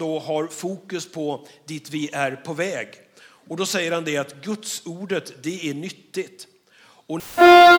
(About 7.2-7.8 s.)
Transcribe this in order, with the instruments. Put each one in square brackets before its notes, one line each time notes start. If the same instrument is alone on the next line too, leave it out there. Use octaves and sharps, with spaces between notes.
[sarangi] F4